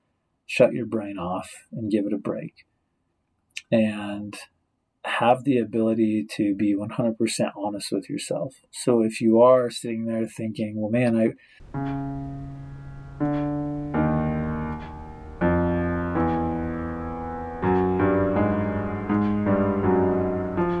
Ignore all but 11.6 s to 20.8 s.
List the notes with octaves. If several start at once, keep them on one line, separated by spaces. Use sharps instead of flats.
C#3
D3
D#2 D#3
F2 F3
E2 E3
F#2 F#3
G2 G3
G#2 G#3
G#2 G#3
G2 G3
F#2 F#3
F3